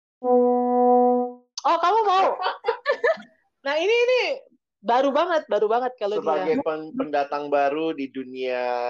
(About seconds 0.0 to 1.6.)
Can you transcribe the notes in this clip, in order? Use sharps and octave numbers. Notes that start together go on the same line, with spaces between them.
B3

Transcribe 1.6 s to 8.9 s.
Oh, kamu mau? nah, ini ini baru banget, baru banget kalau sebagai dia. pendatang baru di dunia